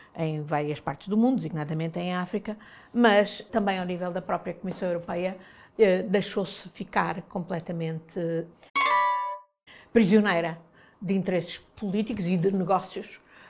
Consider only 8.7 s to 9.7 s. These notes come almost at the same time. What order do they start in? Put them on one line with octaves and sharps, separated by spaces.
C#5 C6 D5 B5